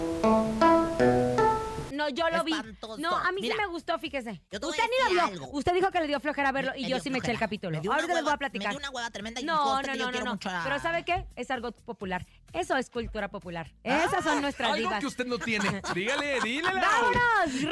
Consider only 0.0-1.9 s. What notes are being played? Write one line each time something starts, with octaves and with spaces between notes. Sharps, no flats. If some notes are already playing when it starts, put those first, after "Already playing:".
Already playing: E3
A3
E4
B2
A4